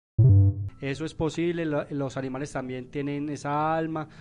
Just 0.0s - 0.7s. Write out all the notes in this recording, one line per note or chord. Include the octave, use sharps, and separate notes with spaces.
A2
C3
G2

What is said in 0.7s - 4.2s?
¿Eso es posible? ¿Lo- ¿Los animales también tienen esa alma?